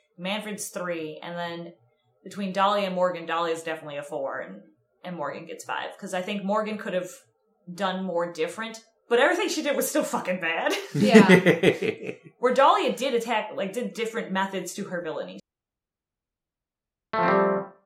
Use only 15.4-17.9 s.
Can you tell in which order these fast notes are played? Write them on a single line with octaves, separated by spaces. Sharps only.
A3 F3 C4 G3